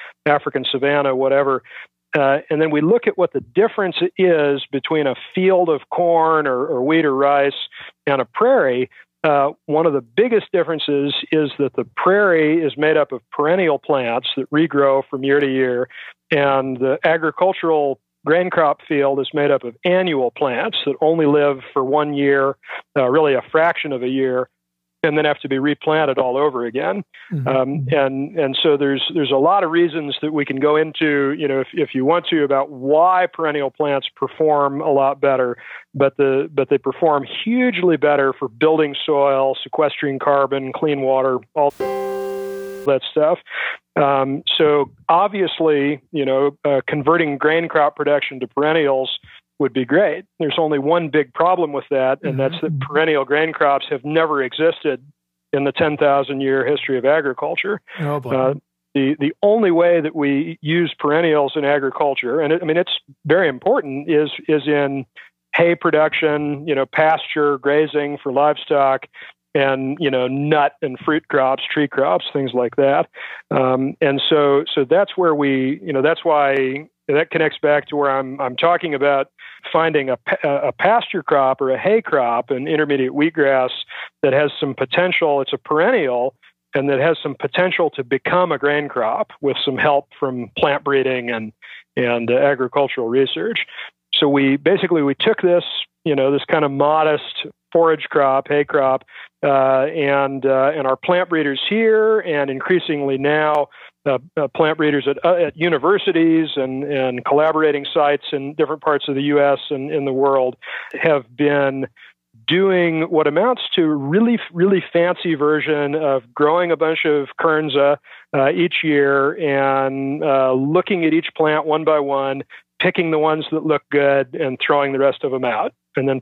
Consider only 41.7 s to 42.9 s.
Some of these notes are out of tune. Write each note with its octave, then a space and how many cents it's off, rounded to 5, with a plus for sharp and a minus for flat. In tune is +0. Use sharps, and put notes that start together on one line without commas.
G3 +5 G4 +0 C5 +0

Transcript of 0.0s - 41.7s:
African savanna, whatever. Uh, and then we look at what the difference is between a field of corn or, or wheat or rice and a prairie. Uh, one of the biggest differences is that the prairie is made up of perennial plants that regrow from year to year, and the agricultural grain crop field is made up of annual plants that only live for one year, uh, really a fraction of a year, and then have to be replanted all over again. Mhm. Um, and and so there's there's a lot of reasons that we can go into, you know, if, if you want to, about why perennial plants perform a lot better, but the but they perform hugely better for building soil, sequestering carbon, clean water, all